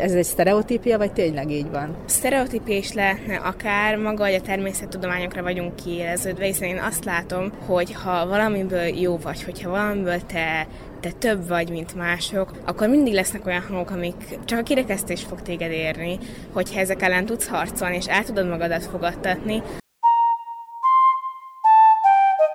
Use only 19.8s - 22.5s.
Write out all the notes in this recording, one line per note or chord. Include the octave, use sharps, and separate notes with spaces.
A#5
C6
A5
G5
D#5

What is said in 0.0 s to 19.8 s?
Ez egy sztereotípia, vagy tényleg így van? Sztereotípia is lehetne akár maga, hogy a természettudományokra vagyunk kiéleződve, hiszen én azt látom, hogy ha valamiből jó vagy, hogyha valamiből te te több vagy, mint mások, akkor mindig lesznek olyan hangok, amik csak a kirekesztés fog téged érni, hogyha ezek ellen tudsz harcolni, és el tudod magadat fogadtatni,